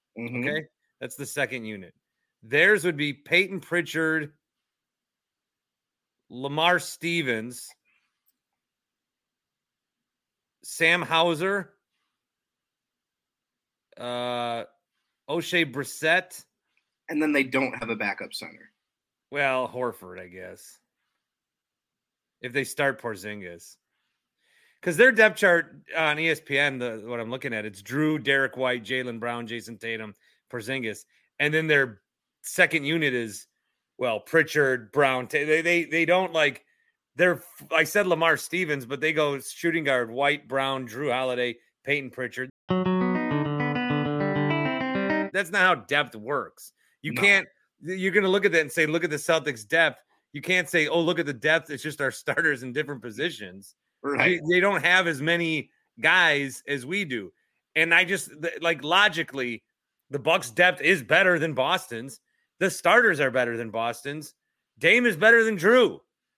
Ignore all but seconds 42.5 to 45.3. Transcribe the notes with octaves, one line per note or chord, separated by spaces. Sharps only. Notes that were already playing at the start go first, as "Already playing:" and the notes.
F#3
F#3
B3
D#4
D3
D3
B3
B3
D3
D3
G3
D3
E4
C4
C4
G3
D#4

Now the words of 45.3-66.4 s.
That's not how depth works. You no. can't. You're going to look at that and say, look at the Celtics' depth. You can't say, oh, look at the depth. It's just our starters in different positions. Right. They, they don't have as many guys as we do. And I just like logically, the Bucks' depth is better than Boston's. The starters are better than Boston's. Dame is better than Jrue.